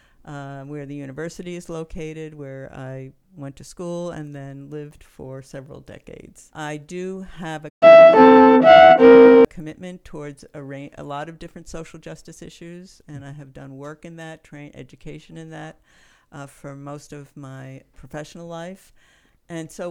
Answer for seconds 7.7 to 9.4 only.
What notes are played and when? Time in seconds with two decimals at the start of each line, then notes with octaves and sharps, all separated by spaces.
7.83 E5
8.15 C4 A4
8.63 E5 F#5
8.99 C4 A#4